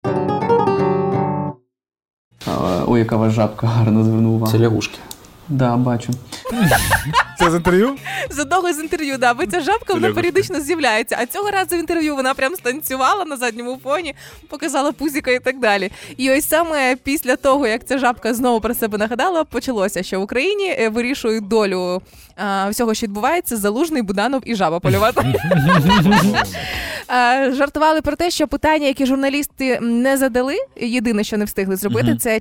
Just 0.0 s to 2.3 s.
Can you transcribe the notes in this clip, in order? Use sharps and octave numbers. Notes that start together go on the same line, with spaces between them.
G2 D3 F#3 G4
G4
G#4
G2 D3 F#3 A4
A#4
G#4
G4
G2 D3 F#3
G2 D3 F#3